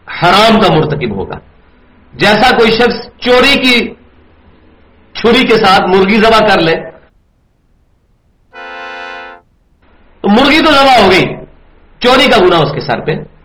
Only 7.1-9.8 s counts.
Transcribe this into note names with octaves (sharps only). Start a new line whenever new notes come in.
A#3 C4 F4 A4 B4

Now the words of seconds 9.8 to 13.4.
تو مرغی تو ذبح ہو گئی۔ چوری کا گنا اس کے سر پہ۔